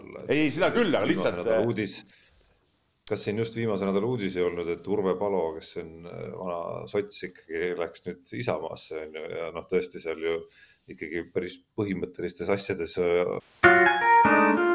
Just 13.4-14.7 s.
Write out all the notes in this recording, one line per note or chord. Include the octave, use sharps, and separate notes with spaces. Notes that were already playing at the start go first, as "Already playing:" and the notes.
F#3 F4 F#4
G#5
A#4
G#3 A3 D4 D#4
F4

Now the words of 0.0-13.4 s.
olla. ei, seda küll, aga lihtsalt. Äh, uudis, kas siin just viimase nädala uudis ei olnud, et Urve Palo, kes on äh, vana sots ikkagi läks nüüd Isamaasse on ju ja noh, tõesti seal ju ikkagi päris põhimõttelistes asjades äh,